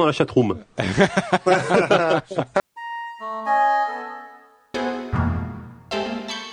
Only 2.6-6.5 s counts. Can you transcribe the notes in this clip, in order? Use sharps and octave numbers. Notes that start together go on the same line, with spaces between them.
A#5
A3
C#4 D#5 G#5
B3 A4
B3 E4 F#4 G#4 A4 C5
F2 G#2 B2 E3 A#3
G#3 G4 A4 C5 E5
A#3
A5 B5 C#6 G6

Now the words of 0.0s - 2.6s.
dans la chatroom